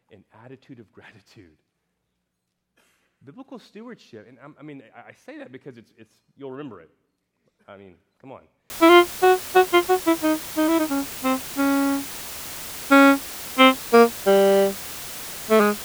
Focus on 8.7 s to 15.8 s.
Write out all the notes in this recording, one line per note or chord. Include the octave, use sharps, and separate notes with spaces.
E4
F4
F#4
F#4
F4
F#4
E4
D#4
D#4
E4
D#4
C#4
C4
C#4
C#4
C4
A#3
G3
A3
G#3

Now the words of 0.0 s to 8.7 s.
an attitude of gratitude. Biblical stewardship, and I mean, I say that because it's, it's, you'll remember it. I mean, come on.